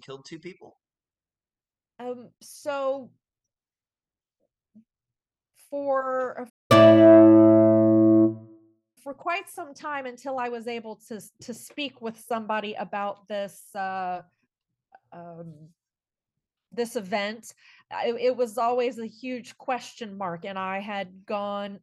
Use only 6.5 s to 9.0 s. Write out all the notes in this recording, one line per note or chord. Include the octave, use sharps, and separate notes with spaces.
A2 E4 D5